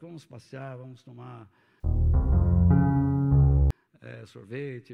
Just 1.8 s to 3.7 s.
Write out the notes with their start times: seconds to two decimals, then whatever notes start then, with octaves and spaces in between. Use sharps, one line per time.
1.84 D#1
2.14 C2
2.32 F2
2.70 C#3
3.31 C#2